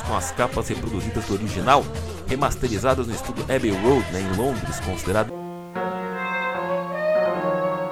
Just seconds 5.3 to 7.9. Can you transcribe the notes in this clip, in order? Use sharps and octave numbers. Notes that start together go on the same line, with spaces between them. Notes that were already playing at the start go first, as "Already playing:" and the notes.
Already playing: F3
F#3 A#4
C5
F3 C#5
D#5
F#3
F3
D#3 C#5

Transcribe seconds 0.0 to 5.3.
com as capas reproduzidas do original, remasterizadas no estúdio Abbey Road, né, em Londres, considerado